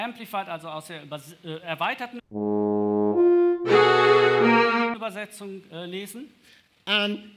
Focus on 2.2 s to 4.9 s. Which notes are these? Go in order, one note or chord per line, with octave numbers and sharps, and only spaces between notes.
G#2
F4
B2 F#4 G#4 A4
A#3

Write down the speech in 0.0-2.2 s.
Amplified, also aus der Übers äh, erweiterten